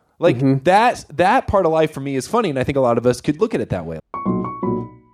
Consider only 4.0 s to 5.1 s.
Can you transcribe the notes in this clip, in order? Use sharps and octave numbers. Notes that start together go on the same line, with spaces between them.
C#6
B1 A#2 F#3 C6
C#6
B1 A#2 F#3 B5